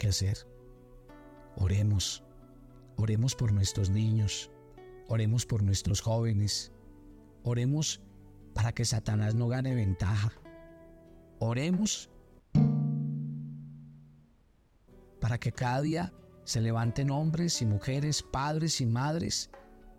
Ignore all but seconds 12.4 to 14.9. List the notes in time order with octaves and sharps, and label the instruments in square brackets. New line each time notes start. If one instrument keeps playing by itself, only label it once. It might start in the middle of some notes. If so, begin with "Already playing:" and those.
[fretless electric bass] D3 G#3 A#3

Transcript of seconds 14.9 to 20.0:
para que cada día se levanten hombres y mujeres, padres y madres,